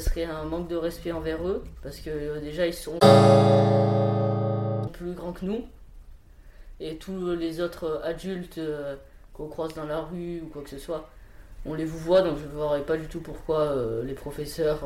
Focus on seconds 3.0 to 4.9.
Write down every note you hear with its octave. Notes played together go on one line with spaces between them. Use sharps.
A2 C#3 G3